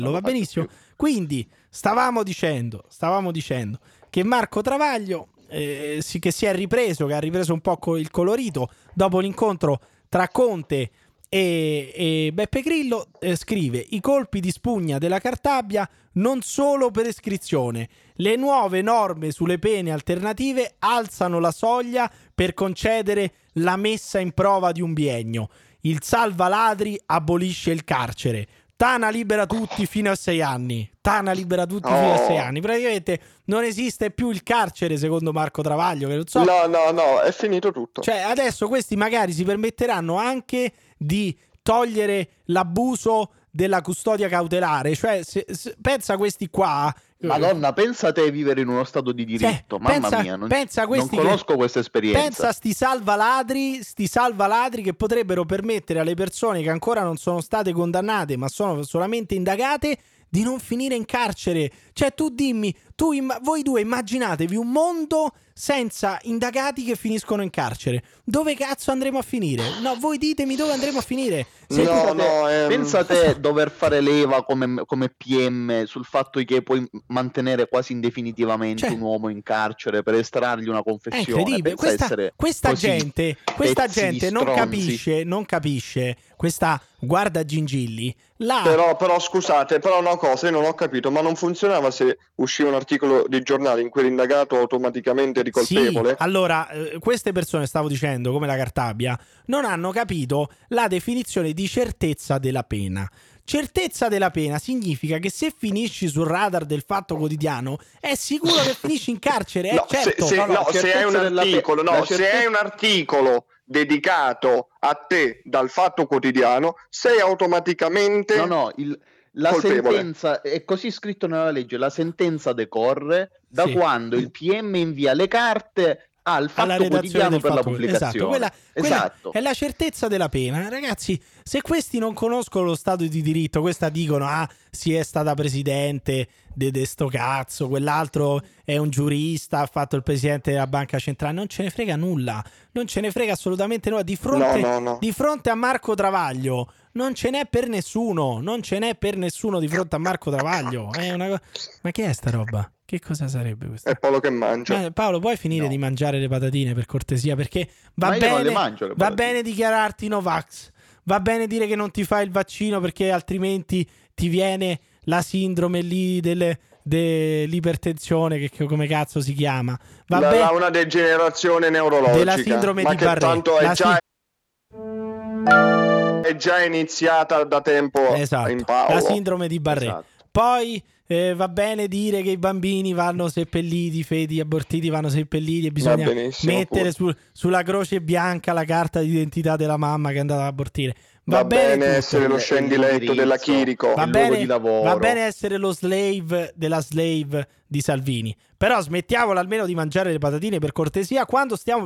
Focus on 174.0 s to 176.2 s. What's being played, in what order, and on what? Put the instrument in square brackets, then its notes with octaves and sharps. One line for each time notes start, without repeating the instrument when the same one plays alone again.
[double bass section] A3
[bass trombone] E3 [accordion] D5 [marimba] F#5 F6